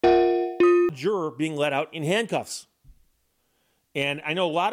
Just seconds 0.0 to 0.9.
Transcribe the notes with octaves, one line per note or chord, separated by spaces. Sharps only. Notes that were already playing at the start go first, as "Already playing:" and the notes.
F4 A#4 E5 F#5
F4 D#6